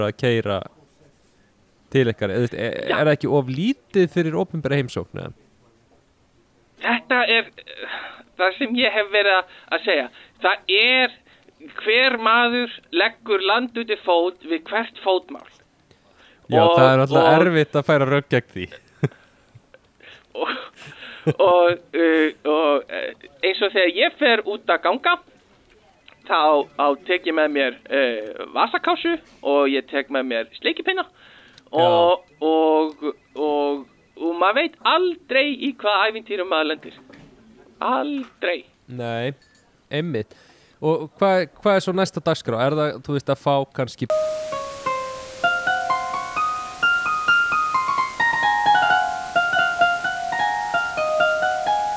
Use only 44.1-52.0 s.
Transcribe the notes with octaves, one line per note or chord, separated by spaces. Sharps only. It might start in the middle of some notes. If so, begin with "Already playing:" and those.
Already playing: D#5
C#5
C5
F5
F#5
C6
C#6
D#6
F6
D#6
F6
D#6
C6
C#6
C6
A#5
A#5
G#5
G#5
F#5
F5
F#5
F5
F#5
F5
F5
F#5
A#5
G#5
F5
D#5
F5
F#5
G#5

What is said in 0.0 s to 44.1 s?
að keira til ykkar er, er, Já. er það ekki of lítið fyrir ofinbæra heimsókn eða? Þetta er uh, það sem ég hef verið að segja. Það er hver maður leggur land út í fót við hvert fótmál. Já, Og- það er alltaf og- erfitt að færa rögg gegn því. Og, og, uh, uh, eins og þegar ég fer út að ganga þá á, tek ég með mér uh, vasakásu og ég tek með mér sleikipinna og, og, maður veit aldrei í hvaða æfintýrum maður lendir. Aldrei. Nei, emmitt Og hvað, hvað er svo næsta dagskrá? Er það, þú veist, að fá kannski